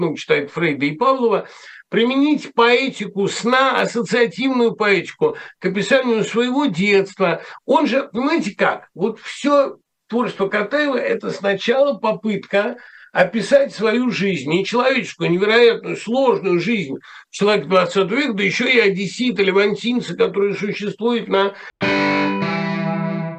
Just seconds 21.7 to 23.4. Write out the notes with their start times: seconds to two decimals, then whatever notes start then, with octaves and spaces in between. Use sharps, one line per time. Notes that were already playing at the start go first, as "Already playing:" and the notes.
21.82 G3 D4 G4 A4 B4 G6
22.42 E3